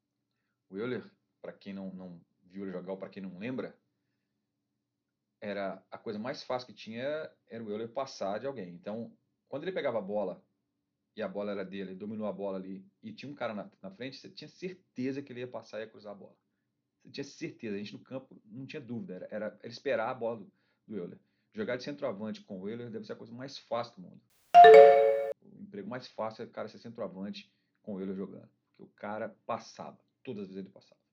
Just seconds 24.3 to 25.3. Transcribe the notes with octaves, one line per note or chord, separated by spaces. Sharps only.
F5
A4
C#5